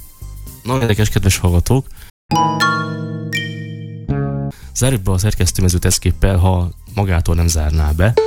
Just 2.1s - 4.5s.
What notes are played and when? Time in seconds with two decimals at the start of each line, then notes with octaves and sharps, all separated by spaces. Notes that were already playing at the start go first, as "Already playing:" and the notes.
2.31 A2 D#3 E3 G#5 B5
2.60 C#6 F6 A6
3.33 A#6 D7 G7
4.09 C#2 C#3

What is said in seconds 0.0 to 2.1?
Na, érdekes, kedves hallgatók,